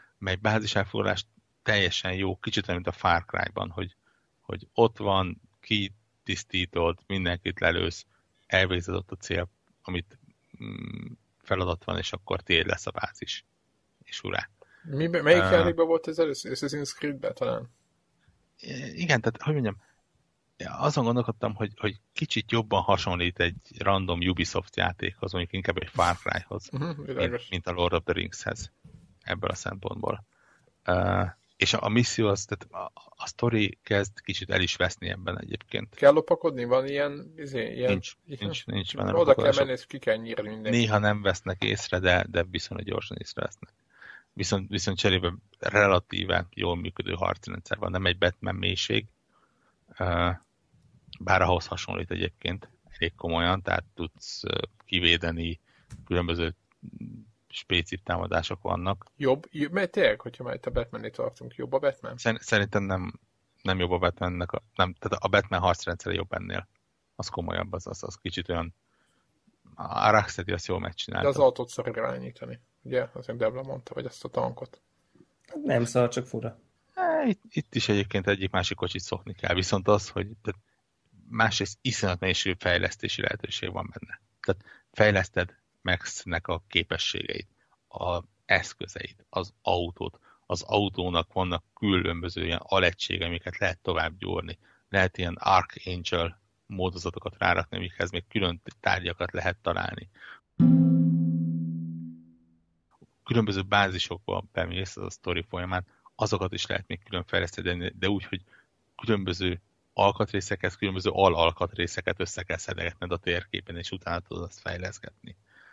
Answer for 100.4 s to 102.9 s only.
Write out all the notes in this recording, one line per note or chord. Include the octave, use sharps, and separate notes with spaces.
E3 B3 C4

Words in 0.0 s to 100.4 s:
Mely bázis elfoglalás teljesen jó, kicsit olyan, mint a Far Cry-ban, hogy, hogy ott van, kitisztítod, mindenkit lelősz, elvégzed ott a cél, amit mm, feladat van, és akkor tiéd lesz a bázis. És urá. Mi, melyik uh, játékban volt ez először? Assassin's Creed-ben talán? Igen, tehát hogy mondjam, azon gondolkodtam, hogy, hogy kicsit jobban hasonlít egy random Ubisoft játékhoz, mondjuk inkább egy Far Cry-hoz, uh-huh, mint, mint a Lord of the Rings-hez ebből a szempontból. Uh, és a, a misszió, az, tehát a, a sztori kezd kicsit el is veszni ebben egyébként. Kell lopakodni? Van ilyen? Izé, ilyen nincs, nincs, nincs benne Oda kell menni, és ki kell nyírni mindenki. Néha nem vesznek észre, de, de viszonylag gyorsan észrevesznek. Viszont, viszont cserébe relatíve jól működő harcrendszer van, nem egy Batman mélység, bár ahhoz hasonlít egyébként elég komolyan, tehát tudsz kivédeni, különböző spécif támadások vannak. Jobb, jobb mert tényleg, hogyha már itt a batman tartunk, jobb a Batman? Szerintem nem, nem jobb a Batmannek, a, nem, tehát a Batman harcrendszere jobb ennél. Az komolyabb, az, az, az kicsit olyan a Rocksteady azt jól megcsinálta. De az autót szar irányítani, ugye? Azért Debla mondta, vagy ezt a tankot. Nem szar, csak fura. Itt, itt is egyébként egyik másik kocsit szokni kell, viszont az, hogy tehát másrészt iszonyat nehézségű fejlesztési lehetőség van benne. Tehát fejleszted Maxnek a képességeit, a eszközeit, az autót. Az autónak vannak különböző ilyen alegységek, amiket lehet tovább gyúrni. Lehet ilyen Archangel módozatokat rárakni, amikhez még külön tárgyakat lehet találni.